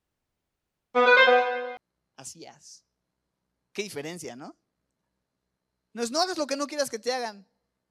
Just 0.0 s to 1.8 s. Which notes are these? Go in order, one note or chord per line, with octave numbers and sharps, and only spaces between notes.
B3
B4
C5
B3